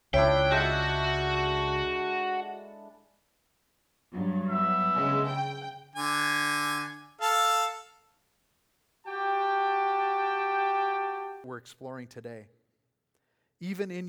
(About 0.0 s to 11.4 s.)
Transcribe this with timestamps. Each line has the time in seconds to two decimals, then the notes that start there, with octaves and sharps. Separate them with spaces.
0.14 C#2 D4 E4 C#5 E5 G5
0.51 G#3 F#4 A4 E5 G6
4.12 G2 F#3
4.50 B3 E5
4.95 C#3 G#3
5.28 G5
5.96 D3 G#5
7.21 A4 F5 A5
9.06 F#4 G4 G5 A5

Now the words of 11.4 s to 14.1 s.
we're exploring today. Even in